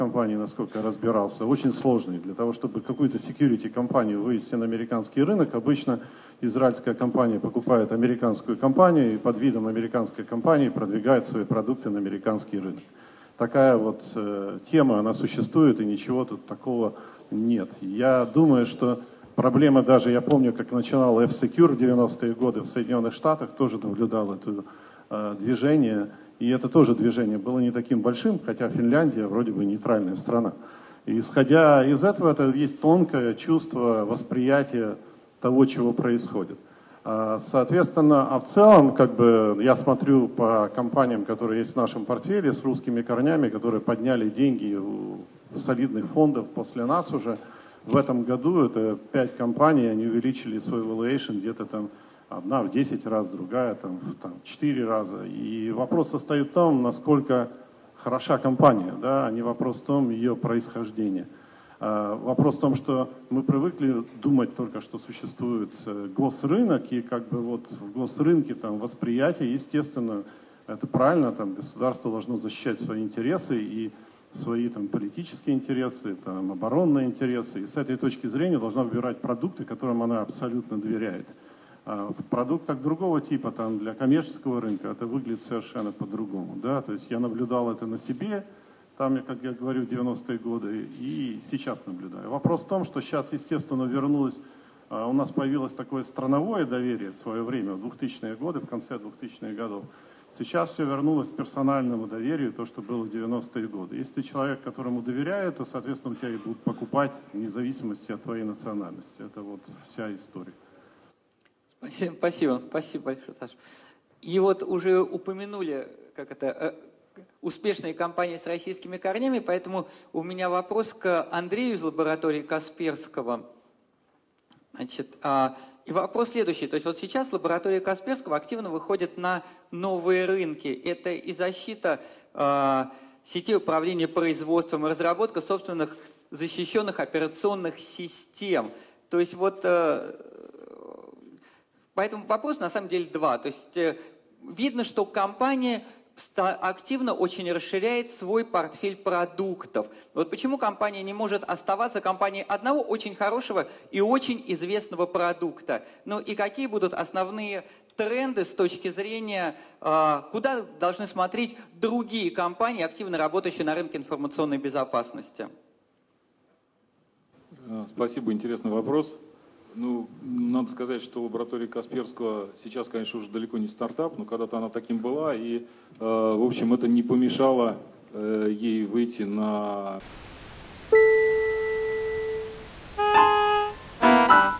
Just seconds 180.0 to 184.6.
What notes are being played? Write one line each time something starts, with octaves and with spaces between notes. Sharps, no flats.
A4 B6
G#4
A5 C6
A#3 B3 E4
G3 B5 E6 F#6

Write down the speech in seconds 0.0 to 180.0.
компаний, насколько я разбирался, очень сложный. Для того, чтобы какую-то security компанию вывести на американский рынок, обычно израильская компания покупает американскую компанию и под видом американской компании продвигает свои продукты на американский рынок. Такая вот э, тема, она существует, и ничего тут такого нет. Я думаю, что проблема даже, я помню, как начинал F-Secure в 90-е годы в Соединенных Штатах, тоже наблюдал эту Э, движение, и это тоже движение было не таким большим, хотя Финляндия вроде бы нейтральная страна. И исходя из этого, это есть тонкое чувство восприятия того, чего происходит. А, соответственно, а в целом, как бы, я смотрю по компаниям, которые есть в нашем портфеле с русскими корнями, которые подняли деньги у солидных фондов после нас уже. В этом году это пять компаний, они увеличили свой valuation где-то там Одна в 10 раз, другая там, в там, 4 раза. И вопрос состоит в том, насколько хороша компания, да, а не вопрос в том ее происхождение. А вопрос в том, что мы привыкли думать только, что существует э, госрынок, и как бы вот в госрынке там восприятие, естественно, это правильно, там государство должно защищать свои интересы и свои там политические интересы, там оборонные интересы, и с этой точки зрения должна выбирать продукты, которым она абсолютно доверяет. А в продуктах другого типа, там, для коммерческого рынка, это выглядит совершенно по-другому. Да? То есть я наблюдал это на себе, там, как я говорю, в 90-е годы, и сейчас наблюдаю. Вопрос в том, что сейчас, естественно, вернулось, а, у нас появилось такое страновое доверие в свое время, в 2000-е годы, в конце 2000-х годов. Сейчас все вернулось к персональному доверию, то, что было в 90-е годы. Если ты человек, которому доверяют, то, соответственно, у тебя и будут покупать вне зависимости от твоей национальности. Это вот вся история. Спасибо, спасибо, спасибо большое, Саша. И вот уже упомянули, как это, э, успешные компании с российскими корнями, поэтому у меня вопрос к Андрею из лаборатории Касперского. Значит, а, и вопрос следующий. То есть вот сейчас лаборатория Касперского активно выходит на новые рынки. Это и защита а, сети управления производством, и разработка собственных защищенных операционных систем. То есть вот э, Поэтому вопрос на самом деле два. То есть э, видно, что компания активно очень расширяет свой портфель продуктов. Вот почему компания не может оставаться компанией одного очень хорошего и очень известного продукта. Ну и какие будут основные тренды с точки зрения, а, куда должны смотреть другие компании, активно работающие на рынке информационной безопасности? Э, спасибо, интересный вопрос. Ну, надо сказать, что лаборатория Касперского сейчас, конечно, уже далеко не стартап, но когда-то она таким была, и, э, в общем, это не помешало э, ей выйти на